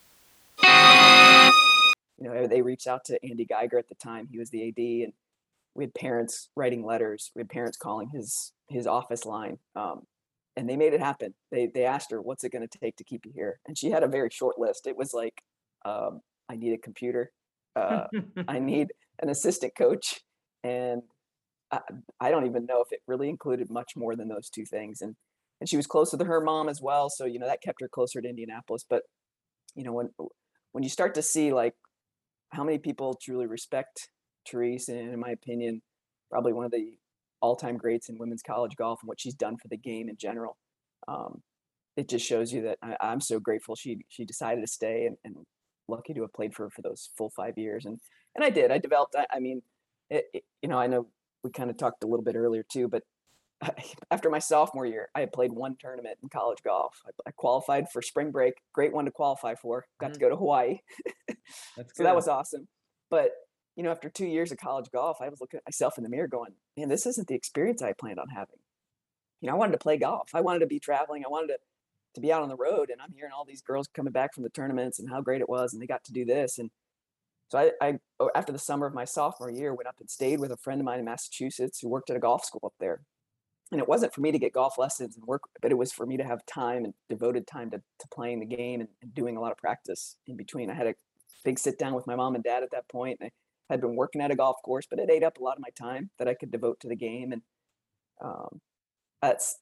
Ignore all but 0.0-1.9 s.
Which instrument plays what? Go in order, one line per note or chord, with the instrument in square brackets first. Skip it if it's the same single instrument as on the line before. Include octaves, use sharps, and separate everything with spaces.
[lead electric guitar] C4 F#4 [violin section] D#6